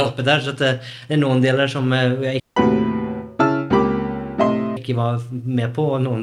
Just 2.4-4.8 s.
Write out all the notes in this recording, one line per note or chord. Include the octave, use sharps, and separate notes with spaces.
D#2 A2 C3 F#4 B4 B5
C#3 E4 A5 E6 F6
C#2 A#3 C4 G4 B5 D6
A2 C3 D#5 E5 C6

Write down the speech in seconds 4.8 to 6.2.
ikke var med på og noen